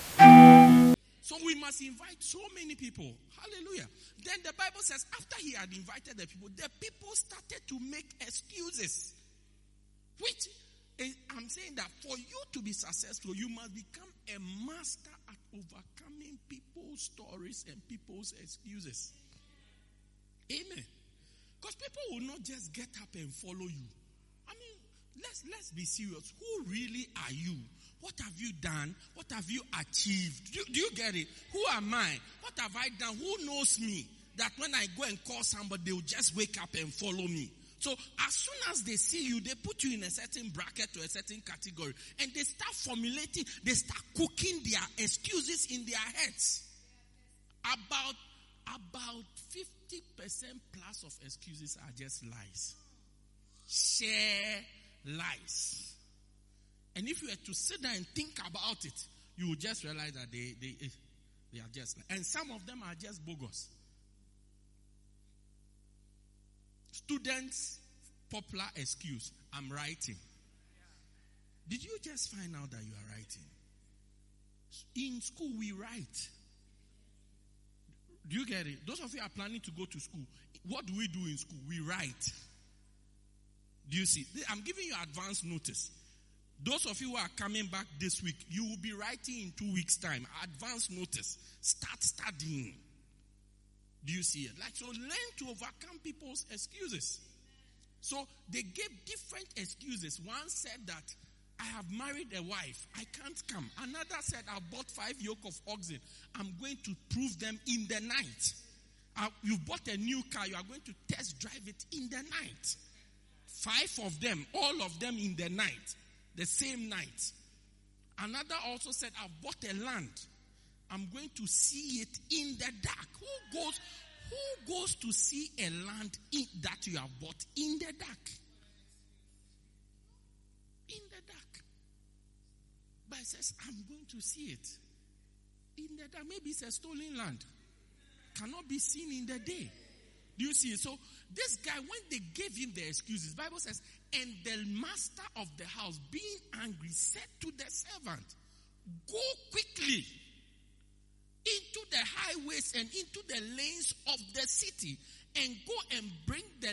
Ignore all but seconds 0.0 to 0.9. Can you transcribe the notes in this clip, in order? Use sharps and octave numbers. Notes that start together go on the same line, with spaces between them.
E3 B3 G5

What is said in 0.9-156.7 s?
So we must invite so many people. Hallelujah. Then the Bible says, after he had invited the people, the people started to make excuses. Which is, I'm saying that for you to be successful, you must become a master at overcoming people's stories and people's excuses. Amen. Because people will not just get up and follow you. I mean, let's let's be serious. Who really are you? What have you done? What have you achieved? Do, do you get it? Who am I? What have I done? Who knows me? That when I go and call somebody, they'll just wake up and follow me. So as soon as they see you, they put you in a certain bracket or a certain category. And they start formulating, they start cooking their excuses in their heads. About about 50% plus of excuses are just lies. Share lies. And if you were to sit there and think about it, you will just realize that they, they, eh, they are just, and some of them are just bogus. Students, popular excuse, I'm writing. Did you just find out that you are writing? In school, we write. Do you get it? Those of you are planning to go to school, what do we do in school? We write. Do you see? I'm giving you advance notice. Those of you who are coming back this week, you will be writing in two weeks' time. Advance notice. Start studying. Do you see it? Like, so learn to overcome people's excuses. So they gave different excuses. One said that I have married a wife. I can't come. Another said I bought five yoke of oxen. I'm going to prove them in the night. uh, you've bought a new car, you are going to test drive it in the night. Five of them, all of them in the night, the same night. Another also said, I've bought a land. I'm going to see it in the dark. Who goes, who goes to see a land in, that you have bought in the dark? In the dark. But it says, I'm going to see it in the dark. Maybe it's a stolen land. Cannot be seen in the day. Do you see? So this guy, when they gave him the excuses, Bible says, and the master of the house, being angry, said to the servant, Go quickly into the highways and into the lanes of the city and go and bring the